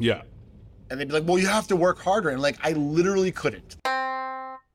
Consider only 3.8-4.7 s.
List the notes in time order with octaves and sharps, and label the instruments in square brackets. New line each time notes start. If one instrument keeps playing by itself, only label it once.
[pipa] C4